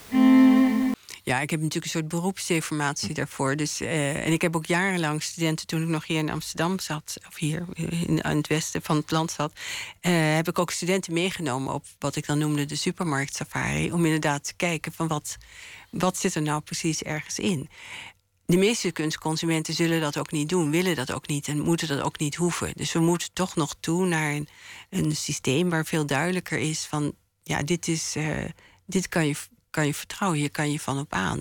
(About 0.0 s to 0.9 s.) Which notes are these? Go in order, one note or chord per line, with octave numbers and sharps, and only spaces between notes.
A3 C4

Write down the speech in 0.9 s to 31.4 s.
Ja, ik heb natuurlijk een soort beroepsdeformatie daarvoor. Dus, uh, en ik heb ook jarenlang studenten, toen ik nog hier in Amsterdam zat, of hier in, in het westen van het land zat, uh, heb ik ook studenten meegenomen op wat ik dan noemde de supermarkt safari. Om inderdaad te kijken van wat, wat zit er nou precies ergens in. De meeste kunstconsumenten zullen dat ook niet doen, willen dat ook niet en moeten dat ook niet hoeven. Dus we moeten toch nog toe naar een, een systeem waar veel duidelijker is van ja, dit is. Uh, dit kan je kan je vertrouwen, hier kan je van op aan.